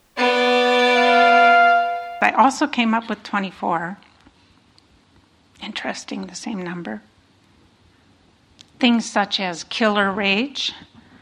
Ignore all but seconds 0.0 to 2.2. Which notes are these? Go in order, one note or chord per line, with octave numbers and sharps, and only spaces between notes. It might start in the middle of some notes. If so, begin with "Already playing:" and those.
B3 D5
F5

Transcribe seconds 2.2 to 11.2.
I also came up with 24. Interesting, the same number. Things such as killer rage,